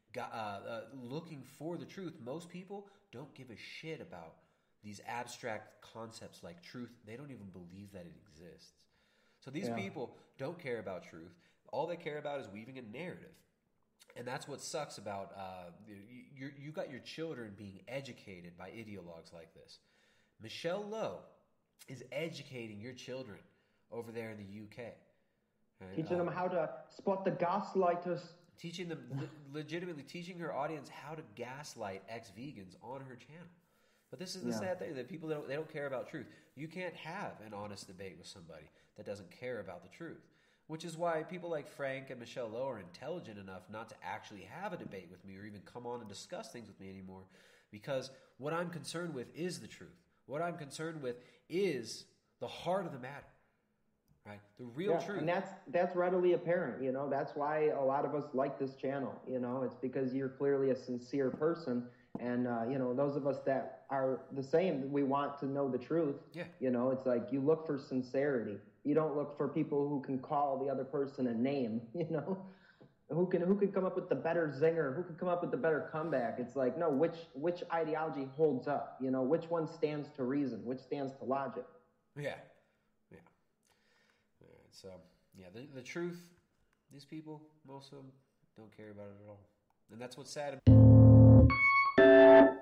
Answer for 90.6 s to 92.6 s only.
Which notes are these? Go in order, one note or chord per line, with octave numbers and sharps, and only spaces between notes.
D#2 A2 C4
C#6
C#4 G4 E5 A5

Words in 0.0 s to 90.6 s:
uh, uh, looking for the truth. Most people don't give a shit about these abstract concepts like truth. They don't even believe that it exists. So these Yeah. people don't care about truth. All they care about is weaving a narrative. And that's what sucks about uh, you, you, got your children being educated by ideologues like this. Michelle Lowe is educating your children over there in the UK. right? Teaching Uh, them how to spot the gaslighters. Teaching them le- legitimately teaching her audience how to gaslight ex-vegans on her channel. But this is the Yeah. sad thing that people don't they don't care about truth. You can't have an honest debate with somebody that doesn't care about the truth. Which is why people like Frank and Michelle Lowe are intelligent enough not to actually have a debate with me or even come on and discuss things with me anymore. Because what I'm concerned with is the truth. What I'm concerned with is the heart of the matter. Right? The real Yeah, truth. And that's that's readily apparent, you know. That's why a lot of us like this channel, you know. It's because you're clearly a sincere person, and uh, you know those of us that are the same, we want to know the truth. Yeah. You know, it's like you look for sincerity. You don't look for people who can call the other person a name. You know, who can who can come up with the better zinger? Who can come up with the better comeback? It's like no, which which ideology holds up? You know, which one stands to reason? Which stands to logic? Yeah, yeah. So yeah, the the truth, these people, most of them don't care about it at all, and that's what's sad.